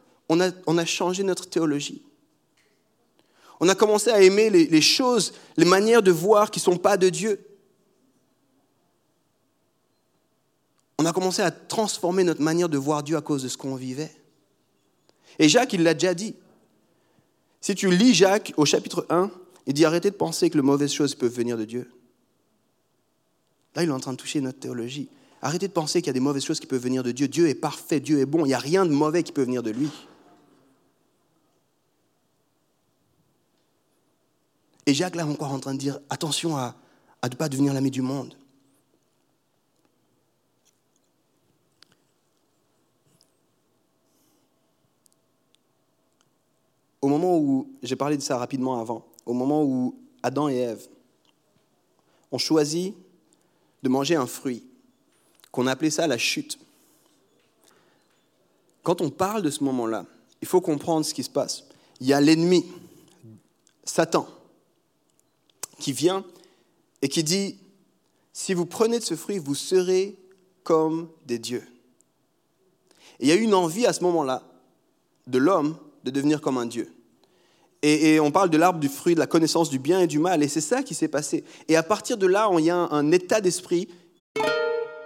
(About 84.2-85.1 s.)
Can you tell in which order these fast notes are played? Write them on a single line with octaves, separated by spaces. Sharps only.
A4 A5 D#5 A#4